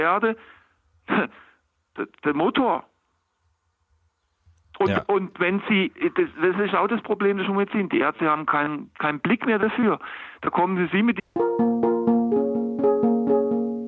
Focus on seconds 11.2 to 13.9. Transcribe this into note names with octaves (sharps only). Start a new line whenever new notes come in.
F4 A#4
A#3
F4 A#4
A#3
C#4 G#4
A#3
C#4 G#4
A#3
C#4 G#4
A#3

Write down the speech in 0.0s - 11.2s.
Erde, der, der Motor. Und, ja. und wenn Sie, das, das, ist auch das Problem der Schulmedizin, die Ärzte haben keinen keinen Blick mehr dafür. Da kommen Sie mit